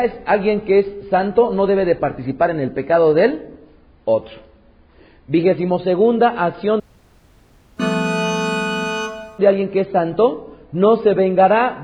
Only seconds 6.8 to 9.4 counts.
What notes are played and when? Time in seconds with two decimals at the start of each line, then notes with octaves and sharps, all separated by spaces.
7.79 F3 G3 A3 B3 D#6 F#6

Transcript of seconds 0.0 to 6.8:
es alguien que es santo, no debe de participar en el pecado del otro. Vigésimo segunda, acción